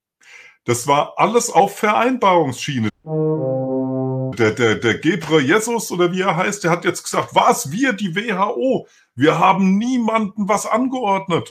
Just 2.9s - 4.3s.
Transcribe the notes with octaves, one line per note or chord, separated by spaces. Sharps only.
D#3
C3
C3